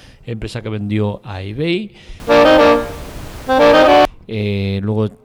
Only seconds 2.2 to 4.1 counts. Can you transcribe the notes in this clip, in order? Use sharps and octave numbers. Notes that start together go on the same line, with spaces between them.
A#3 D4
C4 D#4
A#3 D4
C4
A#3 D4
C4 D#4
D#4
D4 F#4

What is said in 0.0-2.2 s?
empresa que vendió a eBay